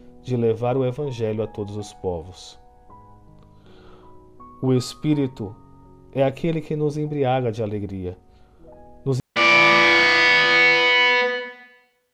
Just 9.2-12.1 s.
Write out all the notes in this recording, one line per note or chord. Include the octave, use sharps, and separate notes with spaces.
B3 D5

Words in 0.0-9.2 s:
de levar o Evangelho a todos os povos. O Espírito é aquele que nos embriaga de alegria. Nos